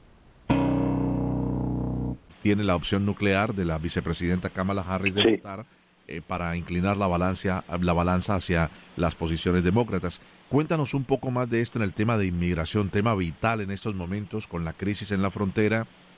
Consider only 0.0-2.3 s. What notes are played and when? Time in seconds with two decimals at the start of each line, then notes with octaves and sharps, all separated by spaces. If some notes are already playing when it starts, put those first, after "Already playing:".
0.49 B1 D#3 C#4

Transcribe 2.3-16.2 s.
tiene la opción nuclear de la vicepresidenta Kamala Harris de votar eh, para inclinar la balanza, la balanza hacia las posiciones demócratas. Cuéntanos un poco más de esto en el tema de inmigración, tema vital en estos momentos con la crisis en la frontera,